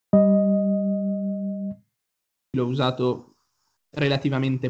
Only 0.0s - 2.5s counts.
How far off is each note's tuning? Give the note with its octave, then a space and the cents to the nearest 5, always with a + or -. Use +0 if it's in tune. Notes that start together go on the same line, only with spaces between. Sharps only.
G3 +0 D#5 +0